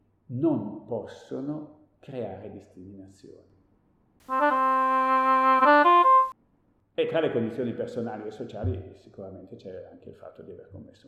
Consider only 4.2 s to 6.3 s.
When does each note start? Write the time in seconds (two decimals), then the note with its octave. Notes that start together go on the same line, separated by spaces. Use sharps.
4.30 C4
4.40 D4
4.51 C4
5.61 C4
5.66 D4
5.85 F4
6.04 C5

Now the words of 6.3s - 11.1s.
E tra le condizioni personali e sociali sicuramente c'è anche il fatto di aver commesso